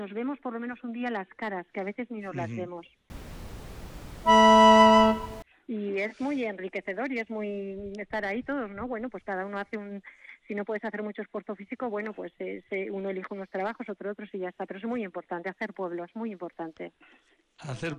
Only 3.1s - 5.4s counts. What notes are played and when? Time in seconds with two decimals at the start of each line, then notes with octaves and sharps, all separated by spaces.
4.26 A3 E5 B5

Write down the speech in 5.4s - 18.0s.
Y es muy enriquecedor y es muy estar ahí todos, ¿no? Bueno, pues cada uno hace un, si no puedes hacer mucho esfuerzo físico, bueno, pues eh, uno elige unos trabajos, otro otros y ya está. Pero es muy importante hacer pueblo, es muy importante hacer